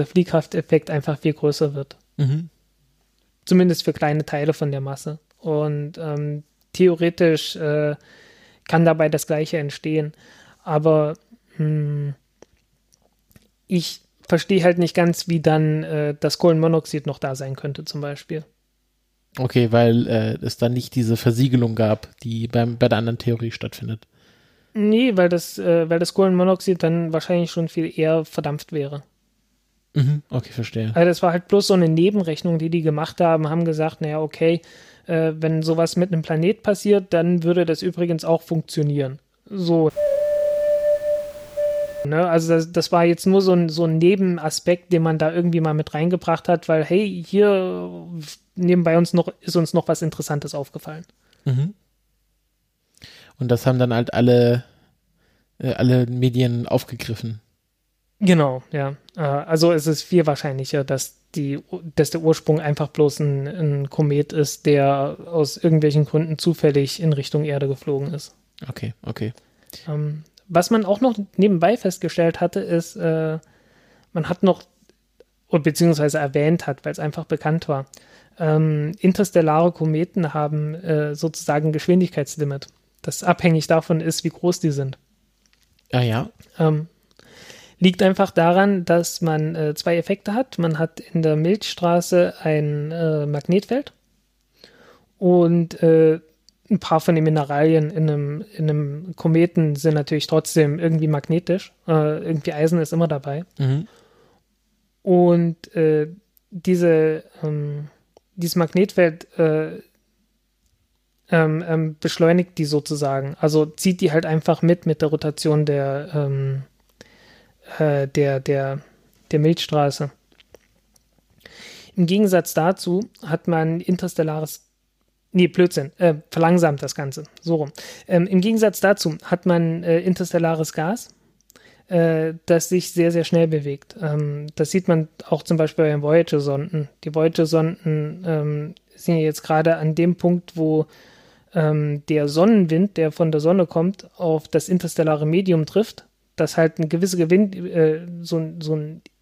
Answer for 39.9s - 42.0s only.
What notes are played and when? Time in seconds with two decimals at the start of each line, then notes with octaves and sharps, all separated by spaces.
39.96 D5
40.07 C#5
40.16 D5
41.57 D5